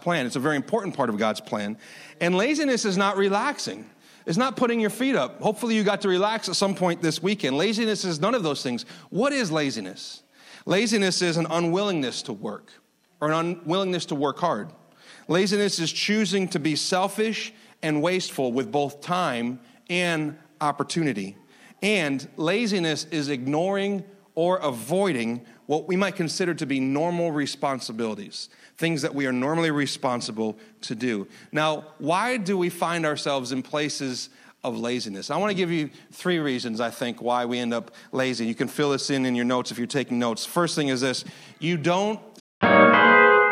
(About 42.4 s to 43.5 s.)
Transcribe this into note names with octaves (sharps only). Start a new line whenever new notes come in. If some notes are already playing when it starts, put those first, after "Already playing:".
G3 A#3 D#4 C#5
G#4 B4 C5